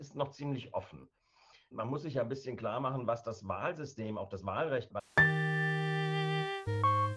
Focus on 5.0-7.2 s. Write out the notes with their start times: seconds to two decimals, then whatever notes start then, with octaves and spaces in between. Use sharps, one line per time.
5.18 D#3 G4 A6
6.67 G#2 A#4
6.84 C5 C#6